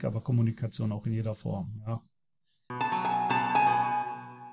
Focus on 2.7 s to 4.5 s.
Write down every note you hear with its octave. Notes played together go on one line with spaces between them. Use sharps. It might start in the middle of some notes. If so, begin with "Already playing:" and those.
Already playing: B2
A5
F#3
G#5
B2 A5
G#5
B2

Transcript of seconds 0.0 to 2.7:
aber Kommunikation auch in jeder Form. Ja.